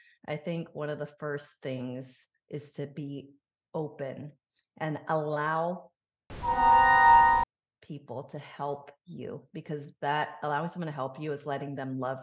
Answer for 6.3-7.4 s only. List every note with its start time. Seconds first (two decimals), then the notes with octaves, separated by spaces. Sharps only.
6.44 B3 C4 A#5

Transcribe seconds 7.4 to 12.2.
people to help you because that allowing someone to help you is letting them love